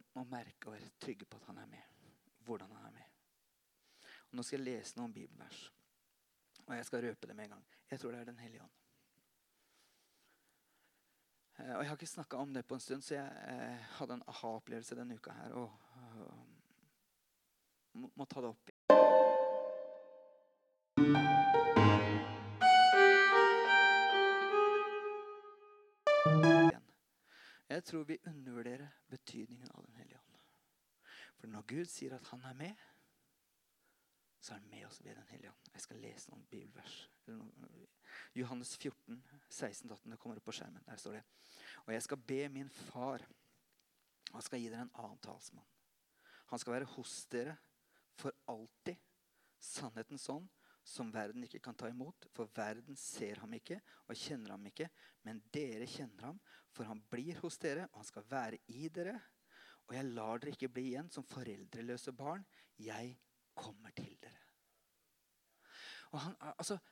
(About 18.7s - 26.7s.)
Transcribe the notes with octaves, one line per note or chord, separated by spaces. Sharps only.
C5 D5 D#5 A5
D3
G5
A#4
G#2
F#5
G4
A#4
G5
G4
G#4
D5
D#3
E4 G#5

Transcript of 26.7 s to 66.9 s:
igjen. Jeg tror vi undervurderer betydningen av Den hellige ånd. For når Gud sier at han er med, så er han med oss ved Den hellige ånd. Jeg skal lese noen bibelvers. Johannes 14, 16-18. Det kommer opp på skjermen. Der står det. Og jeg skal be min far. Han skal gi dere en annen talsmann. Han skal være hos dere for alltid. Sannhetens ånd, som verden ikke kan ta imot. For verden ser ham ikke og kjenner ham ikke. Men dere kjenner ham, for han blir hos dere, og han skal være i dere. Og jeg lar dere ikke bli igjen som foreldreløse barn. Jeg kommer til dere. Og han, altså,